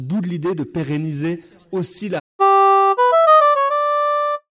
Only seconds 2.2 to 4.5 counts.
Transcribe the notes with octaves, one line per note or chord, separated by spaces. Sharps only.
G4
B4
E5
D#5
D5
C#5
D5